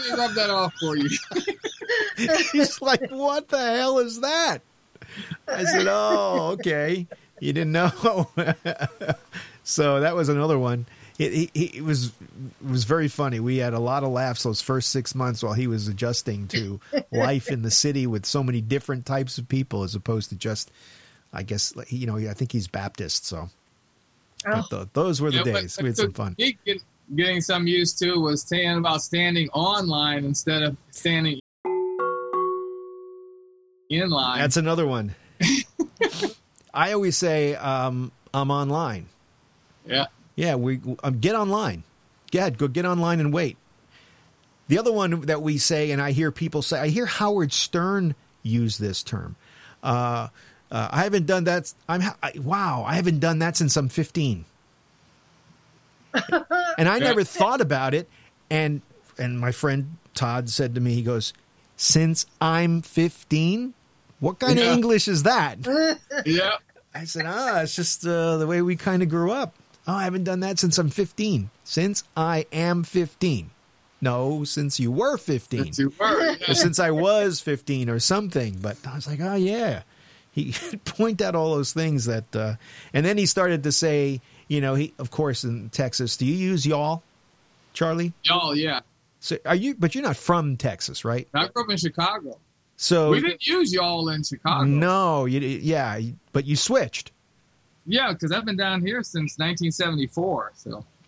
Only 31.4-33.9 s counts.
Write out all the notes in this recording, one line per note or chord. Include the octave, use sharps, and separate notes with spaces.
F#4 A5
B4 C#6
F#4 C#6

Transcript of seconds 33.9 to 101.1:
in line. That's another one. I always say um, I'm online. yeah. Yeah, we um, get online. Yeah, go get online and wait. The other one that we say, and I hear people say, I hear Howard Stern use this term. Uh, uh, I haven't done that. I'm I, wow. I haven't done that since I'm 15, and I never thought about it. And and my friend Todd said to me, he goes, "Since I'm 15, what kind of English is that?" Yeah. I said, ah, it's just uh, the way we kind of grew up. Oh, I haven't done that since I'm 15. Since I am 15. No, since you were 15. Since you were. Yeah. since I was 15 or something. But I was like, oh, yeah. He point out all those things that, uh, and then he started to say, you know, he, of course, in Texas, do you use y'all, Charlie? Y'all, yeah. So are you, but you're not from Texas, right? I grew up in Chicago. So We didn't use y'all in Chicago. no, you, yeah, but you switched. Yeah, because I've been down here since 1974. So